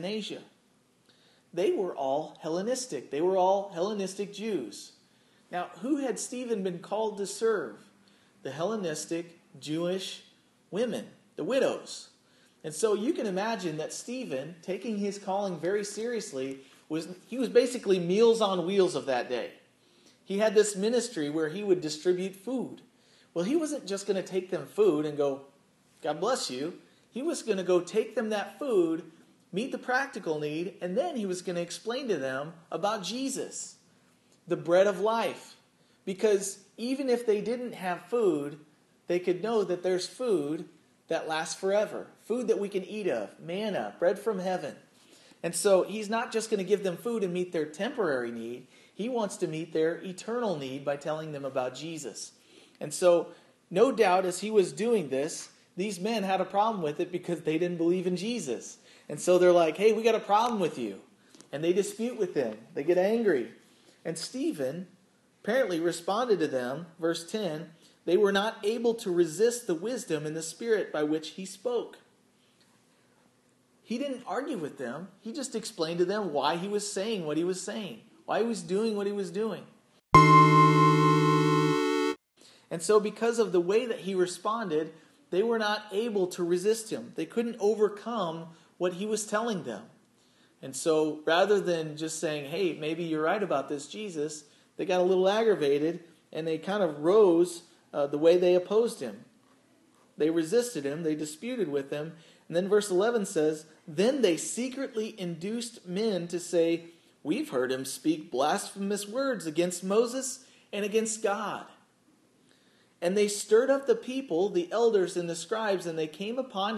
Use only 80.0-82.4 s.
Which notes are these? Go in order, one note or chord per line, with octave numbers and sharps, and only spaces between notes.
D#3 D4 F#4 A4 C6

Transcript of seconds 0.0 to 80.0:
Asia. They were all Hellenistic. They were all Hellenistic Jews. Now, who had Stephen been called to serve? The Hellenistic Jewish women, the widows. And so you can imagine that Stephen, taking his calling very seriously, was he was basically meals on wheels of that day. He had this ministry where he would distribute food. Well, he wasn't just going to take them food and go, God bless you. He was going to go take them that food, meet the practical need, and then he was going to explain to them about Jesus, the bread of life. Because even if they didn't have food, they could know that there's food that lasts forever, food that we can eat of, manna, bread from heaven. And so he's not just going to give them food and meet their temporary need, he wants to meet their eternal need by telling them about Jesus. And so, no doubt, as he was doing this, these men had a problem with it because they didn't believe in Jesus. And so they're like, hey, we got a problem with you. And they dispute with him, they get angry. And Stephen apparently responded to them, verse 10 they were not able to resist the wisdom and the spirit by which he spoke. He didn't argue with them, he just explained to them why he was saying what he was saying, why he was doing what he was doing.